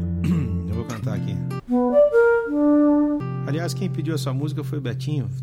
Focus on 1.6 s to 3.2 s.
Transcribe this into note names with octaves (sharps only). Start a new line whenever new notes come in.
B3
D5
A#4
D4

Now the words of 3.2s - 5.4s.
Aliás, quem pediu essa música foi o Betinho.